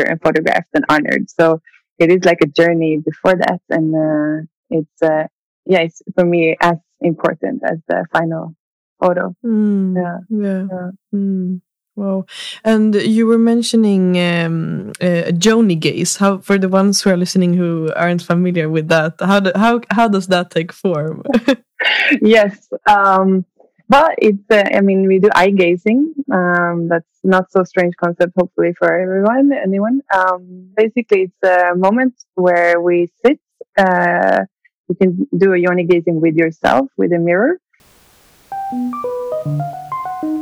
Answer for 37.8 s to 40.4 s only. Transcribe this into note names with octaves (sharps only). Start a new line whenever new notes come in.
G5
B3
D6
B4
D#5
D3
F5
F#5
C6
F#5
D#4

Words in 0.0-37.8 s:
and photographed and honored. So it is like a journey before that, and uh, it's uh, yeah, it's for me as important as the final photo. Mm, yeah, yeah. yeah. Mm. Wow. And you were mentioning um, uh, Yoni gaze. How for the ones who are listening who aren't familiar with that, how do, how how does that take form? yes. Um, but it's uh, I mean we do eye gazing. Um, that's not so strange concept hopefully for everyone anyone. Um, basically it's a moment where we sit uh, you can do a yoni gazing with yourself with a mirror